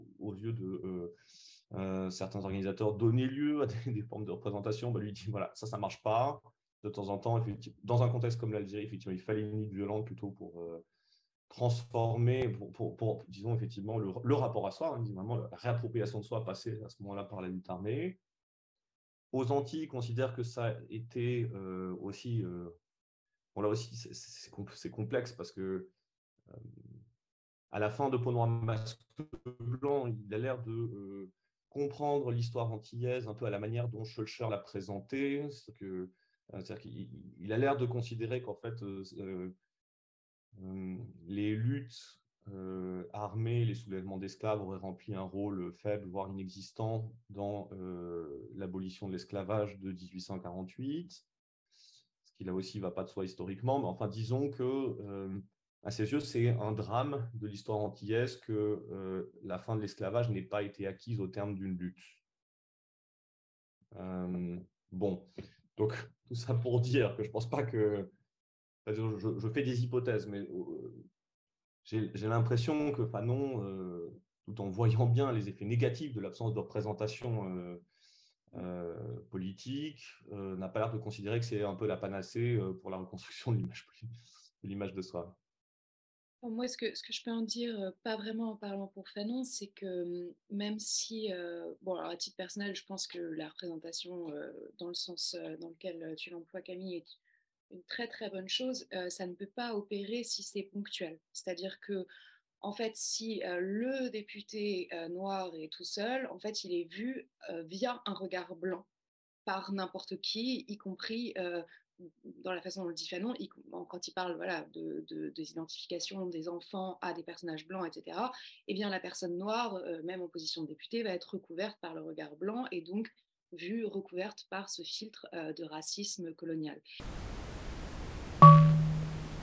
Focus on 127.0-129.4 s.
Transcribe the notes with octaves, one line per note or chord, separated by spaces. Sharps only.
D#3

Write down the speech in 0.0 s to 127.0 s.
aux yeux de, euh, certains organisateurs donnaient lieu à des, formes de représentation, bah, lui dit voilà, ça, ça marche pas. De temps en temps, dans un contexte comme l'Algérie, effectivement, il fallait une lutte violente plutôt pour euh, transformer, pour, disons, effectivement, le, rapport à soi, hein, la réappropriation de soi passée à ce moment-là par la lutte armée. Aux Antilles, ils considèrent que ça était euh, aussi, bon là aussi, c'est complexe parce que à la fin de Peau masque blanc, il a l'air de comprendre l'histoire antillaise un peu à la manière dont Schulcher l'a présentée. Que, euh, il, a l'air de considérer qu'en fait, euh, euh, les luttes armées, les soulèvements d'esclaves auraient rempli un rôle faible, voire inexistant, dans l'abolition de l'esclavage de 1848 ce qui là aussi ne va pas de soi historiquement, mais enfin disons que à ses yeux, c'est un drame de l'histoire antillaise que euh, la fin de l'esclavage n'ait pas été acquise au terme d'une lutte. Euh, bon, donc tout ça pour dire que je ne pense pas que... Je, fais des hypothèses, mais euh, j'ai l'impression que Fanon, tout en voyant bien les effets négatifs de l'absence de représentation politique, n'a pas l'air de considérer que c'est un peu la panacée pour la reconstruction de l'image de soi. Moi, ce que, ce que je peux en dire, pas vraiment en parlant pour Fanon, c'est que même si, bon, à titre personnel, je pense que la représentation dans le sens dans lequel tu l'emploies, Camille, est une très très bonne chose, ça ne peut pas opérer si c'est ponctuel. C'est-à-dire que, en fait, si le député noir est tout seul, en fait, il est vu via un regard blanc par n'importe qui, y compris dans la façon dont le dit Fanon, quand il parle voilà, de, des identifications des enfants à des personnages blancs, etc., eh bien, la personne noire, euh, même en position de député, va être recouverte par le regard blanc et donc vue recouverte par ce filtre euh, de racisme colonial.